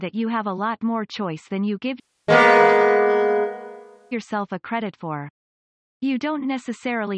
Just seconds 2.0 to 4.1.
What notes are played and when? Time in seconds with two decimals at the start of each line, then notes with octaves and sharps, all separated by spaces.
2.28 G#3 A#3 B3